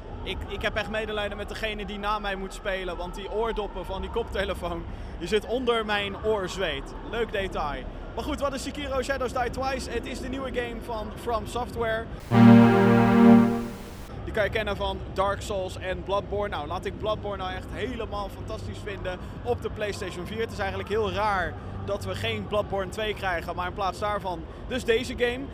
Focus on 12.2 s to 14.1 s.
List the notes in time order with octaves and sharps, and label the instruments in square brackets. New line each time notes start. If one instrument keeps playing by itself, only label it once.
[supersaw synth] A#2 G3 A#3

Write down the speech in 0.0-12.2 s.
ik, ik heb echt medelijden met degene die na mij moet spelen. Want die oordoppen van die koptelefoon, die zit onder mijn oorzweet. Leuk detail. Maar goed, wat is Sekiro Shadows Die Twice? Het is de nieuwe game van From Software.